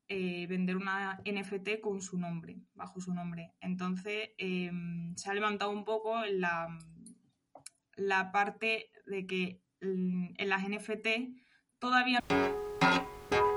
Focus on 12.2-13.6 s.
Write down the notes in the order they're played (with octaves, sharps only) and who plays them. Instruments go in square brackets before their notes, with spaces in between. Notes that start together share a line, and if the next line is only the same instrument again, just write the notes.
[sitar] F#2 [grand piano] G#4
[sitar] F2
[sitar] B2 [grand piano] G#4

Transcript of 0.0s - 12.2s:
eh, vender una NFT con su nombre, bajo su nombre. Entonces eh, se ha levantado un poco la, la parte de que mm, en las NFT todavía